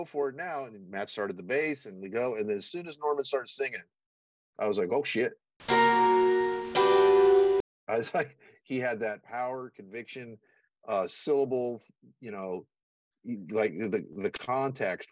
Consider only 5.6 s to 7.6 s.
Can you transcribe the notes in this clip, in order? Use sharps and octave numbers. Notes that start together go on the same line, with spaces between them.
A#3 F#4 A#4 A#5
D4 F#4 G4 B4